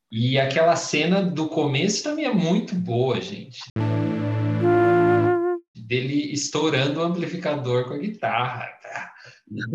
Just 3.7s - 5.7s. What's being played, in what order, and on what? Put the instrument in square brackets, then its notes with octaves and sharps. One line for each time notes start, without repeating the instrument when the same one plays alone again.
[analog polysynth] A2 E3 D4
[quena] F4